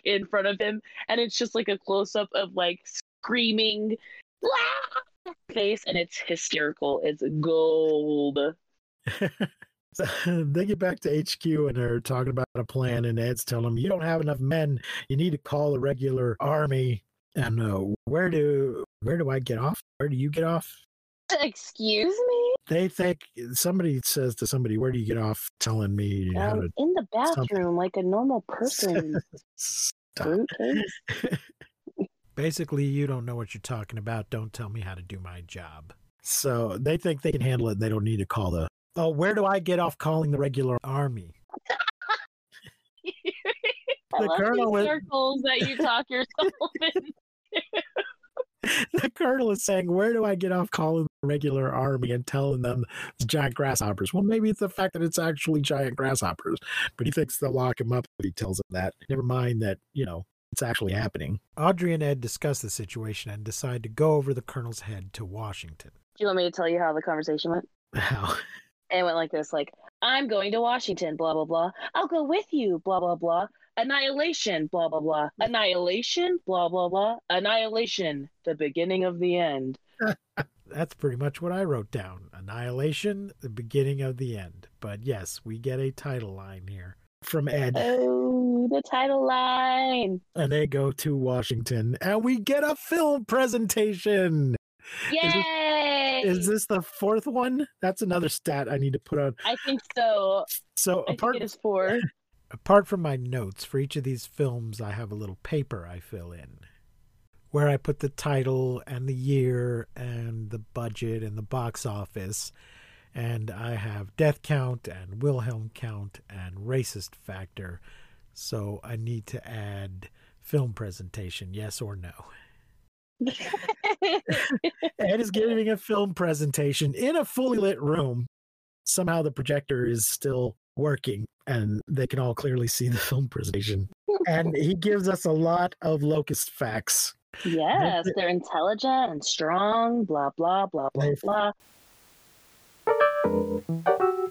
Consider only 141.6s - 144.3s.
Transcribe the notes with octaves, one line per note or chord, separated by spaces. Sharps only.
A4 A#4 D5
D5 E6 G6 G#6
F2 G#3 D4 A#4 B4
E3
G4 A#4 C#5 D5 F#5 G5
F#4 G4 E6